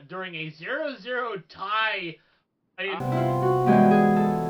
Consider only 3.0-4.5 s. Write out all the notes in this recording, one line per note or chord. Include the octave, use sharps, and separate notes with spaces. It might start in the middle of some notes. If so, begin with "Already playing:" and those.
Already playing: G2 C3 B3
E4
F4
F#4
G2 E3 G#3 B3 G4
G#4
A4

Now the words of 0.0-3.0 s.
during a 0-0 tie in